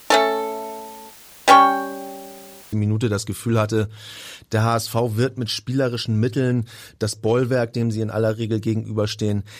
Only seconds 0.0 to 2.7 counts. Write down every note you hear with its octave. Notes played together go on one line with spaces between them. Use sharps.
A3 C#4 A4
G3 C#4 G5 C#6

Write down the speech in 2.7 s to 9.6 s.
Minute das Gefühl hatte, der HSV wird mit spielerischen Mitteln das Bollwerk, dem sie in aller Regel gegenüberstehen,